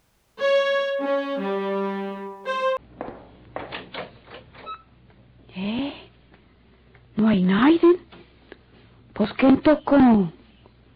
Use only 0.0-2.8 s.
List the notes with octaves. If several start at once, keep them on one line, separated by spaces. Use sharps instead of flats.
C#5
C#4
G3
C5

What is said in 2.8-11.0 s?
¿Eh? ¿No hay nadie? Pues ¿quién tocó?